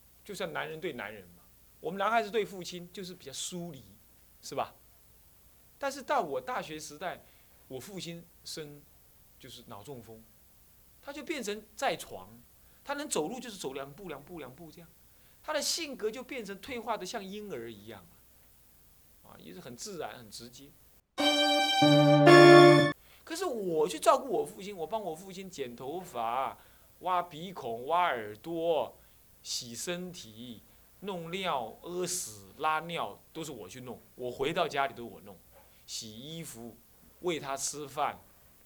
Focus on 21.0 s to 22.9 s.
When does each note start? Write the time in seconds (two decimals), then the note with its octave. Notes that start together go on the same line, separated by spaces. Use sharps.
21.20 D4 G5
21.82 D3 D4
22.27 F4 C#6 A6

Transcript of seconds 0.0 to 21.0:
就像男人对男人嘛，我们男孩子对父亲就是比较疏离，是吧？但是到我大学时代，我父亲生就是脑中风，他就变成在床，他能走路就是走两步两步两步这样，他的性格就变成退化的像婴儿一样了，啊，也是很自然很直接。